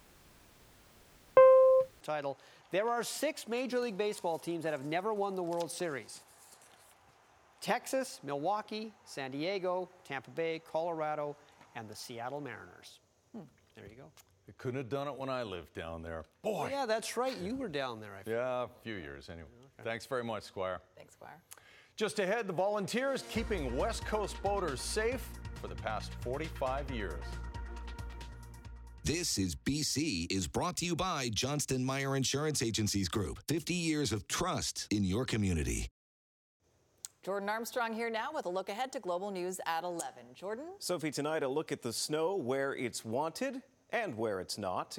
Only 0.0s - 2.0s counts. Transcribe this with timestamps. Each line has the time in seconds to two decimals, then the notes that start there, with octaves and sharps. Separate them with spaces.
1.37 C5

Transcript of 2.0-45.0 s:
title. There are six Major League Baseball teams that have never won the World Series. Texas, Milwaukee, San Diego, Tampa Bay, Colorado, and the Seattle Mariners. Hmm. There you go. They couldn't have done it when I lived down there. Boy. Oh, yeah, that's right. You were down there, I think. Yeah, a few years anyway. Okay. Thanks very much, Squire. Thanks, Squire. Just ahead, the volunteers keeping West Coast boaters safe for the past 45 years. This is BC is brought to you by Johnston Meier Insurance Agencies Group. 50 years of trust in your community. Jordan Armstrong here now with a look ahead to global news at 11. Jordan? Sophie, tonight a look at the snow where it's wanted and where it's not.